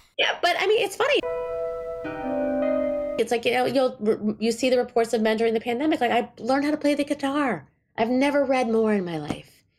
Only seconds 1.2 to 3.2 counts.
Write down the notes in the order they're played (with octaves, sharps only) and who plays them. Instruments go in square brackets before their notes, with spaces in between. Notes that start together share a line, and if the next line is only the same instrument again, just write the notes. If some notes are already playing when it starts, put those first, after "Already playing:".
[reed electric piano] B4 [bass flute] E5
[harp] D#4 G4 F#6
[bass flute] C4 [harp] D5
[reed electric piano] D#5 [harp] C7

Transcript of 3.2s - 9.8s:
It's like you know, you'll you see the reports of men during the pandemic. Like I learned how to play the guitar. I've never read more in my life.